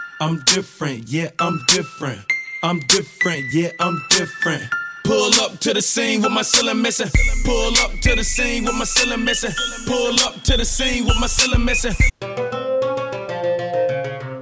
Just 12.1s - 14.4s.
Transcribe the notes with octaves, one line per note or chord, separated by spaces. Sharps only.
G3
B3
C4
C#4
C#4
G3
F3
F3
F3
D#3
C#3
C#3
C3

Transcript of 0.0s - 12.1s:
I'm different, yeah, I'm different. I'm different, yeah, I'm different. Pull up to the scene with my ceiling missing. Pull up to the scene with my ceiling missing. Pull up to the scene with my ceiling missing.